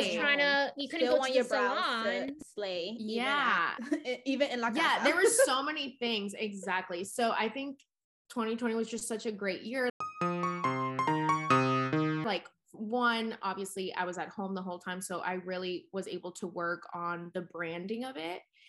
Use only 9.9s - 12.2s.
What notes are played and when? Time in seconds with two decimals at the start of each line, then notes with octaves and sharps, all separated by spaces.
10.00 D#6
10.21 F3 D#6
10.43 C#6
10.64 C3 C6
10.99 C6
11.07 D#3 A#5
11.29 C#6
11.50 C3 D#6
11.93 D#3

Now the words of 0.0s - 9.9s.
was trying to, you couldn't Still go to your salon. Slay. Yeah. Even in La Casa. Yeah, there were so many things. Exactly. So I think 2020 was just such a great year.